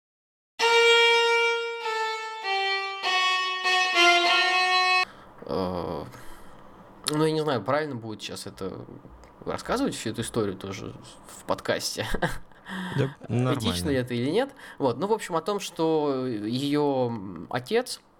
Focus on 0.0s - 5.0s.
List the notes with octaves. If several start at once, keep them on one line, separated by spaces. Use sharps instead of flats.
A#4
A4
G4
F#4
F#4
F4
F#4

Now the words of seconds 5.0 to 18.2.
э, ну, я не знаю, правильно будет сейчас это рассказывать всю эту историю тоже в подкасте. Да. Этично ли это или нет. Вот, ну, в общем, о том, что ее отец,